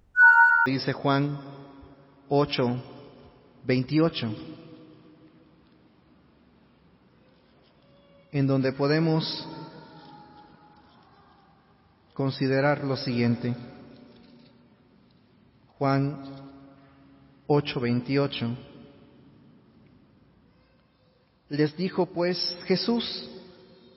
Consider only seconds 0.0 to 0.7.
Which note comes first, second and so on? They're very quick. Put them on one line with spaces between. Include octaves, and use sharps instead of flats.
F#6 F6 A#5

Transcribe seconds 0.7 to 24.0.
dice Juan 8, 28, en donde podemos considerar lo siguiente. Juan 8, 28. Les dijo pues Jesús,